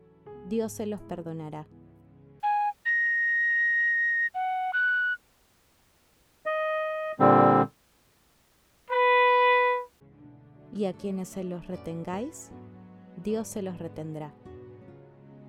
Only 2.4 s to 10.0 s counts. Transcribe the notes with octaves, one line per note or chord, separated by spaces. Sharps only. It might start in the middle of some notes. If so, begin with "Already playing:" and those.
G#5
A#6
F#5
F#6
D#5
A#2 D3 G3 C4
B4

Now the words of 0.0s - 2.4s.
Dios se los perdonará,